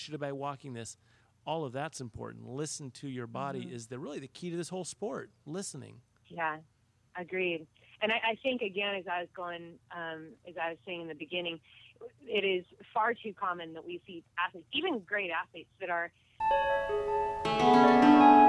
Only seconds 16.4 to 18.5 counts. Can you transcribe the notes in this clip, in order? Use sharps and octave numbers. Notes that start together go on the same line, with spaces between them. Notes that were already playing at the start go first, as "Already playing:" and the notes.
Already playing: A5
C#5
E5
G#4
A5
C#5
A3 G#5
B3 G#4
C#4
C#4 D5
A3 D4
G#5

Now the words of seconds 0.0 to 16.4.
Should I be walking this? All of that's important. Listen to your body is the really the key to this whole sport. Listening. Yeah, agreed. And I, I think again, as I was going, um, as I was saying in the beginning, it is far too common that we see athletes, even great athletes, that are